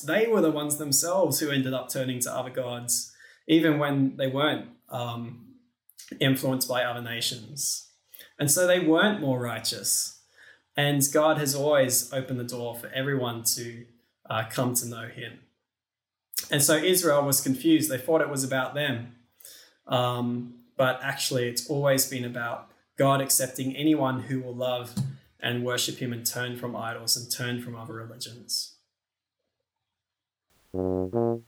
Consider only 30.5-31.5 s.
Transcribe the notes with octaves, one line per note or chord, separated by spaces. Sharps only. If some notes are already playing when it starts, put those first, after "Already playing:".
F#2
A#2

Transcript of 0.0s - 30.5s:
They were the ones themselves who ended up turning to other gods, even when they weren't um, influenced by other nations. And so they weren't more righteous. And God has always opened the door for everyone to uh, come to know Him. And so Israel was confused. They thought it was about them. Um, but actually, it's always been about God accepting anyone who will love and worship Him and turn from idols and turn from other religions.